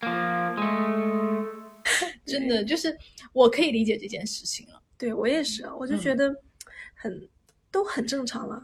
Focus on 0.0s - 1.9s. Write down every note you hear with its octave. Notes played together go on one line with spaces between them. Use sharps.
F3 A#3
G#3 A3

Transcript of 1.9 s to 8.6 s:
真的就是我可以理解这件事情了。对我也是啊，我就嗯。觉得很、都很正常了。